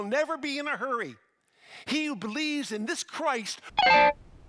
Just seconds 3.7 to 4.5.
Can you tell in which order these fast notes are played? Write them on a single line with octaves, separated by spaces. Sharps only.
G#5 F#5 C5 A5 D5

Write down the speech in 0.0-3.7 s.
never be in a hurry. He who believes in this Christ